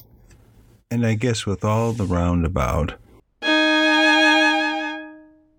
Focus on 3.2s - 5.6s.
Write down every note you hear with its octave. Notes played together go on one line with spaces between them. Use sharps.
D#4 G#5